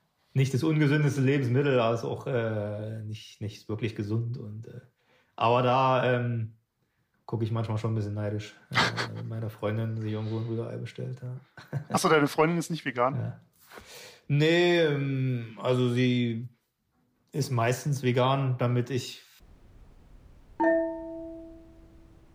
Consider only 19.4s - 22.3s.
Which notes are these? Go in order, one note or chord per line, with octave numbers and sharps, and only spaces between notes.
E4 E5